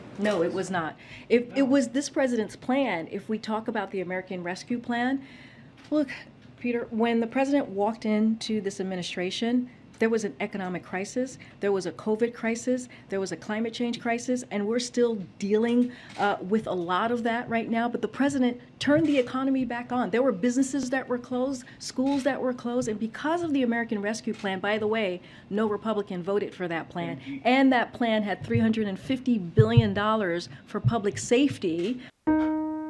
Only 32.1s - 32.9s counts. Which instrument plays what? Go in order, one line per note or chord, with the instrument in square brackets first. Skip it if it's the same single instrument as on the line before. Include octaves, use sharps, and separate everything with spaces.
[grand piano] D#4